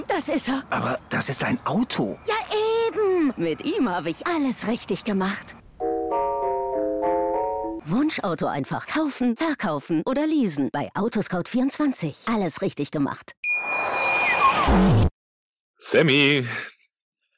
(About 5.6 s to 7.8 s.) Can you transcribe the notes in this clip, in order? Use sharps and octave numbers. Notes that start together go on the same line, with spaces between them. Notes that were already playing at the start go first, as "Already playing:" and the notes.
E4 G4 A#4 D#5 F#5
G#4 C#5 F5 A#5 D6
G4 C5 F5 A#5
D#4 G#4 C5 E5
E4 G#4 C5 F5 A5
A4 C#5 F#5 A#5
E4